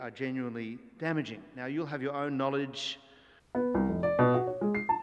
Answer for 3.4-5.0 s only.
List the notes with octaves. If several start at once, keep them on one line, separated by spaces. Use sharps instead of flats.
B3
C2
F1
D5
B2
F#4
C#5
G#3
C7
A5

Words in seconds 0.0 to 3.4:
are genuinely damaging. Now, you'll have your own knowledge